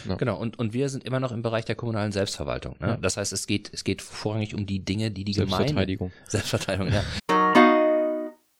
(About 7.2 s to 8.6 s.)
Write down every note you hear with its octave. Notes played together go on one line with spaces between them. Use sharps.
F#3 D#4 A#4
B3 D#4 F#4 D#5 F5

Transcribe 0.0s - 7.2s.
Ja. Genau, und, und wir sind immer noch im Bereich der kommunalen Selbstverwaltung. Ne? Ja. Das heißt, es geht, es geht vorrangig um die Dinge, die die Selbstverteidigung. Gemeinde, Selbstverteidigung, ja,